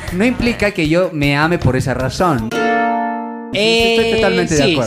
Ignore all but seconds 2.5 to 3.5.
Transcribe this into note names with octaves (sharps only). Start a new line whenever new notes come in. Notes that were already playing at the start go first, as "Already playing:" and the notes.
A#3 D4 A4